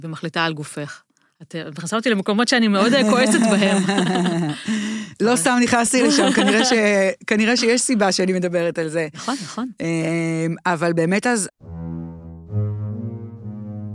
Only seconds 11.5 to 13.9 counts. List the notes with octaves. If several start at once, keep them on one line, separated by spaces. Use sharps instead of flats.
E2
G#2
A#2
G#2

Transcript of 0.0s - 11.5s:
ומחליטה על גופך. את אה, מכנסה אותי למקומות שאני מאוד אה, כועסת בהם. לא סתם נכנסתי לשם, כנראה, ש... כנראה שיש סיבה שאני מדברת על זה. נכון, נכון. אמ, אבל באמת, אז,